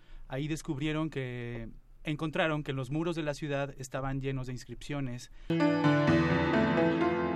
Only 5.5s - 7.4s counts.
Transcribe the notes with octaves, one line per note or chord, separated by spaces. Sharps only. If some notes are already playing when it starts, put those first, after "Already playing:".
Already playing: E3
D4
D3
E2
F2
A3
E3
F4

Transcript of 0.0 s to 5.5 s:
Ahí descubrieron que encontraron que los muros de la ciudad estaban llenos de inscripciones,